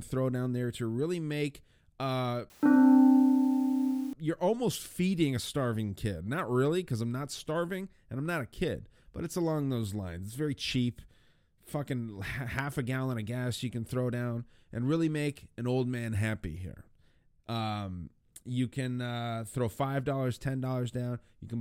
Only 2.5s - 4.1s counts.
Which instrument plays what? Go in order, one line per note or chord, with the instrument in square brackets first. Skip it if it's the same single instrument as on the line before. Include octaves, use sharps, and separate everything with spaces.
[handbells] C4 D4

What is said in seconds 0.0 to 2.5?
throw down there to really make uh,